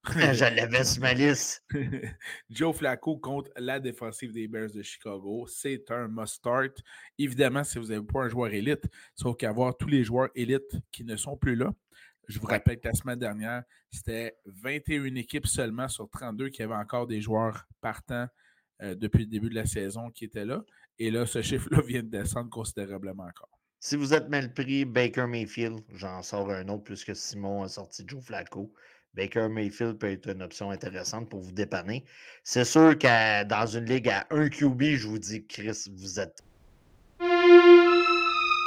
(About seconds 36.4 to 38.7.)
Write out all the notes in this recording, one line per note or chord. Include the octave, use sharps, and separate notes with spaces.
F4
E6
D#6